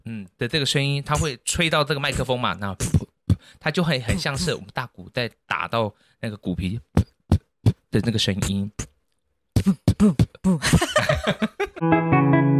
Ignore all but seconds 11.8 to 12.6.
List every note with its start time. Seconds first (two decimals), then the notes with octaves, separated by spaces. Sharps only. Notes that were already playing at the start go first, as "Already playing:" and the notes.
Already playing: E3
11.92 E4 G#4
12.12 C#3 F#4
12.33 E4